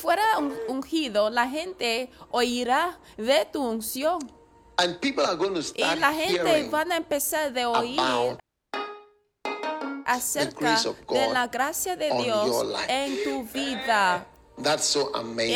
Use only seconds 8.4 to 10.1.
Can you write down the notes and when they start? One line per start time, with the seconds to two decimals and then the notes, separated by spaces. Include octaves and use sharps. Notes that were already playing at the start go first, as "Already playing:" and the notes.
8.74 G#4
9.45 G#4
9.63 D#4
9.81 C#4